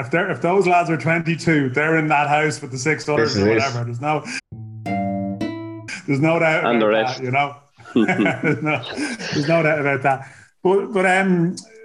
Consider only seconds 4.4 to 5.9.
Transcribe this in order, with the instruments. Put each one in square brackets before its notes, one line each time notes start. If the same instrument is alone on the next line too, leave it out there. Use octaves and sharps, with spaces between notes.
[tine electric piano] A2
[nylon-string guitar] G2 F5
E4